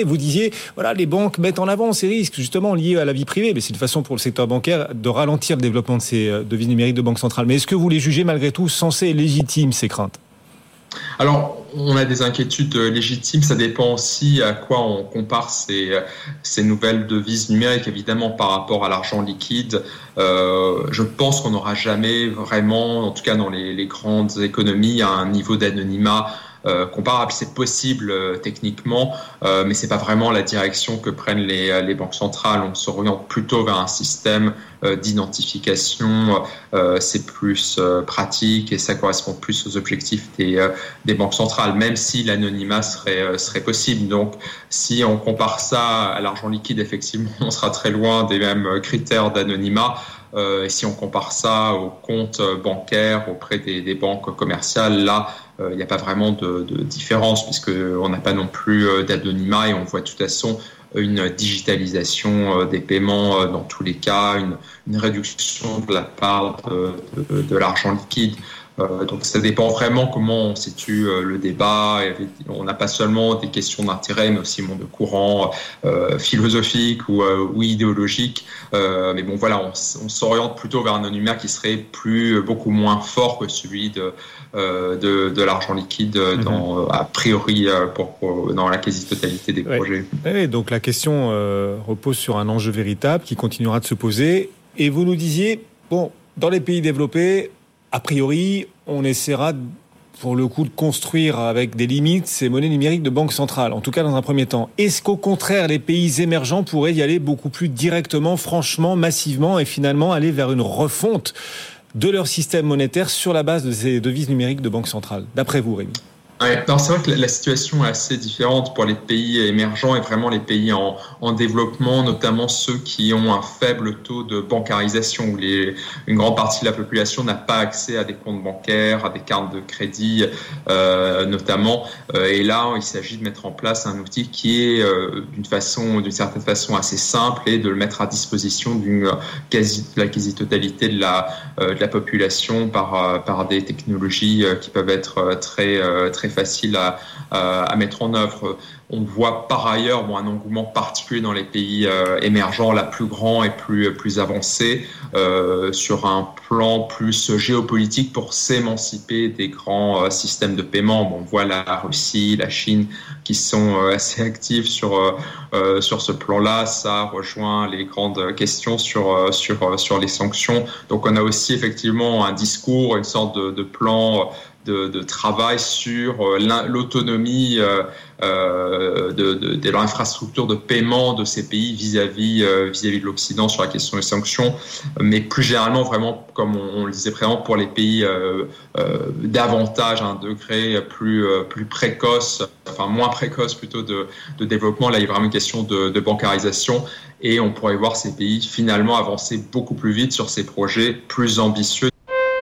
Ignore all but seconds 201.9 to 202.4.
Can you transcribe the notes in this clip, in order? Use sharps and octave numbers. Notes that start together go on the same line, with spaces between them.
C5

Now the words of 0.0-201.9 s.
Vous disiez, voilà, les banques mettent en avant ces risques justement liés à la vie privée, mais c'est une façon pour le secteur bancaire de ralentir le développement de ces devises numériques de banque centrale. Mais est-ce que vous les jugez malgré tout sensées et légitimes ces craintes? Alors, on a des inquiétudes légitimes. Ça dépend aussi à quoi on compare ces, ces nouvelles devises numériques, évidemment, par rapport à l'argent liquide. Euh, je pense qu'on n'aura jamais vraiment, en tout cas dans les, grandes économies, un niveau d'anonymat euh, comparable. C'est possible euh, techniquement, euh, mais c'est pas vraiment la direction que prennent les, banques centrales. On s'oriente plutôt vers un système d'identification. c'est plus pratique et ça correspond plus aux objectifs des, banques centrales, même si l'anonymat serait, possible. Donc, si on compare ça à l'argent liquide, effectivement, on sera très loin des mêmes critères d'anonymat. Euh, et si on compare ça aux comptes bancaires auprès des banques commerciales, là, il n'y a pas vraiment de, différence puisqu'on n'a pas non plus euh, d'anonymat et on voit de toute façon une digitalisation euh, des paiements euh, dans tous les cas, une, réduction de la part de l'argent liquide. Euh, donc ça dépend vraiment comment on situe euh, le débat. On n'a pas seulement des questions d'intérêt, mais aussi de courant euh, philosophique ou, ou idéologique. mais bon, voilà, on, on s'oriente plutôt vers un anonymat qui serait plus beaucoup moins fort que celui de de, de l'argent liquide mhm. dans, a priori pour, pour dans la quasi-totalité des projets. Oui, donc la question repose sur un enjeu véritable qui continuera de se poser. Et vous nous disiez, bon, dans les pays développés, a priori, on essaiera pour le coup de construire avec des limites ces monnaies numériques de banque centrale, en tout cas dans un premier temps. Est-ce qu'au contraire, les pays émergents pourraient y aller beaucoup plus directement, franchement, massivement, et finalement aller vers une refonte de leur système monétaire sur la base de ces devises numériques de banque centrale? D'après vous, Rémi? Ouais, c'est vrai que la, situation est assez différente pour les pays émergents et vraiment les pays en, en, développement, notamment ceux qui ont un faible taux de bancarisation, où une grande partie de la population n'a pas accès à des comptes bancaires, à des cartes de crédit, euh, notamment. Euh, et là, il s'agit de mettre en place un outil qui est euh, d'une certaine façon, assez simple et de le mettre à disposition quasi, de la quasi-totalité de la, population par, par des technologies qui peuvent être très, très facile à, mettre en œuvre. On voit par ailleurs un engouement particulier dans les pays euh, émergents, la plus grand et plus, plus avancé, euh, sur un plan plus géopolitique pour s'émanciper des grands euh, systèmes de paiement. Bon, on voit la Russie, la Chine qui sont assez actifs sur, sur ce plan-là. Ça rejoint les grandes questions sur, sur, sur les sanctions. Donc on a aussi effectivement un discours, une sorte de plan de, travail sur l'autonomie euh, de, de, de l'infrastructure de paiement de ces pays vis-à-vis euh, vis-à-vis de l'Occident sur la question des sanctions, mais plus généralement vraiment comme on, le disait précédemment pour les pays euh, davantage à un degré plus plus précoce, enfin moins précoce plutôt de, développement. Là, il y a vraiment une question de, de bancarisation et on pourrait voir ces pays finalement avancer beaucoup plus vite sur ces projets plus ambitieux